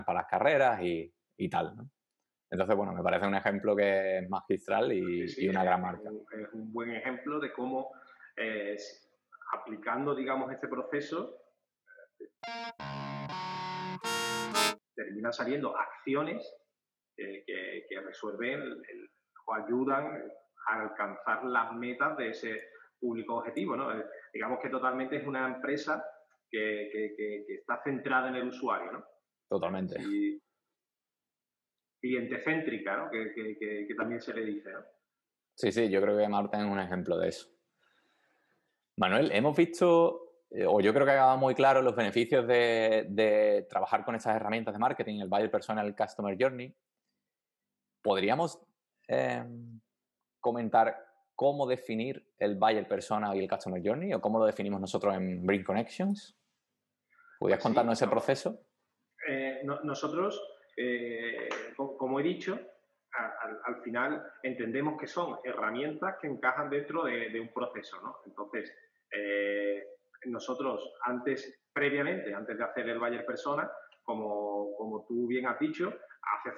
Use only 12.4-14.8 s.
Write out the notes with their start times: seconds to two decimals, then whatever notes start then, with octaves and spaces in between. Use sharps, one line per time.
12.44 A#4 F5
12.80 C#2
13.29 D3 F#3
14.04 A3 F4 A#4
14.54 G#3 B3 D#4 E4 A4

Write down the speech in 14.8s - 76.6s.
terminan saliendo acciones que, que, resuelven o ayudan alcanzar las metas de ese público objetivo, ¿no? digamos que totalmente es una empresa que, está centrada en el usuario, ¿no? Totalmente. Y cliente céntrica, ¿no? Que, también se le dice, ¿no? Sí, sí, yo creo que Marta es un ejemplo de eso. Manuel, hemos visto, eh, o yo creo que ha quedado muy claro los beneficios de, trabajar con esas herramientas de marketing, el Buyer Personal Customer Journey. ¿Podríamos em, comentar cómo definir el Buyer Persona y el Customer Journey o cómo lo definimos nosotros en Bring Connections? ¿Podrías contarnos ese proceso? Eh, nosotros, eh, como he dicho, al, final entendemos que son herramientas que encajan dentro de, un proceso, ¿no? Entonces, eh, nosotros antes, previamente, antes de hacer el Bayer Persona, como, como tú bien has dicho, hace